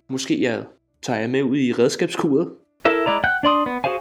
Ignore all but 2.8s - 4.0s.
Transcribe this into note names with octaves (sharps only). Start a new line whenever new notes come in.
E4 A4 A#4 E5
G#3 E4 D5 A#5
F#5 G5 F#6 G6
D4 D5 C6 D#6
B3
F#4 G#4 C5 F5 G#5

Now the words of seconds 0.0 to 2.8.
Måske jeg tager jeg med ud i redskabskuret.